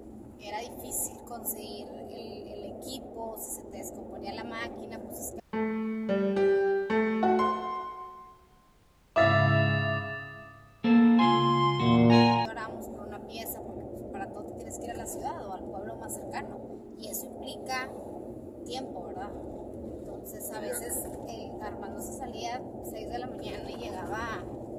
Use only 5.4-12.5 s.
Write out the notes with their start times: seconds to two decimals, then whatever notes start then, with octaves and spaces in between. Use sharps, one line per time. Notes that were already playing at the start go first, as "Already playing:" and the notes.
5.53 A3
6.09 G3
6.36 G4
6.90 A3
7.23 F#4
7.39 C6
9.16 G#2 C#3 E4 E5 F5 D6 D#6 A6
10.84 A#3 A4 C5
11.19 C#2 F4 G#5 C6
11.80 E2 A#2 F#4
12.10 A#4 F#5 G#5 A#5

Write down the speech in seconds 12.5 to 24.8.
ahora vamos por una pieza, porque pues, para todo te tienes que ir a la ciudad o al pueblo más cercano, y eso implica tiempo, ¿verdad? Entonces a veces el Armando se salía 6 de la mañana y llegaba a